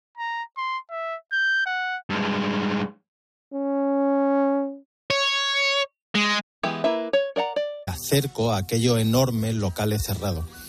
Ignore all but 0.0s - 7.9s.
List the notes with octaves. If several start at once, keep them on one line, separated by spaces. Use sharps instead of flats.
A#5
C6
E5
G6
F#5
G2 G#3
C#4
C#5
G#3
E3 G#3 B3 E4 G4
A#3 E4 B4 E5
C#5
A#4 D5 F#5 A#5
D5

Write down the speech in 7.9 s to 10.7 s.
acerco a aquellos enormes locales cerrados.